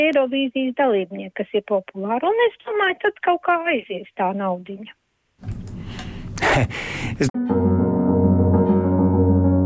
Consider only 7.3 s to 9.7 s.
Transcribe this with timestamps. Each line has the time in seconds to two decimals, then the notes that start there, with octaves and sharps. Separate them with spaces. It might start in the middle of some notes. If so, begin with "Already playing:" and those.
7.34 B3
7.49 F#2
7.64 F#3
7.79 F#1
7.94 B3
8.08 F#2
8.23 F#3
8.38 F#1
8.53 F#2
8.69 F#3
8.84 C#4
8.99 F#2
9.14 F#2
9.29 F#3
9.44 C#4